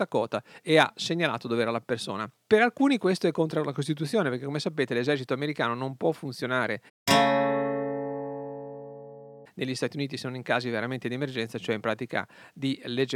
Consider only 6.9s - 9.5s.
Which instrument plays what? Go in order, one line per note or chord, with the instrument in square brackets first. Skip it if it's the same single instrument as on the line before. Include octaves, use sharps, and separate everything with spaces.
[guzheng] C#3 A3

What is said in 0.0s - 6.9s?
Dakota e ha segnalato dove era la persona. Per alcuni questo è contro la Costituzione, perché come sapete l'esercito americano non può funzionare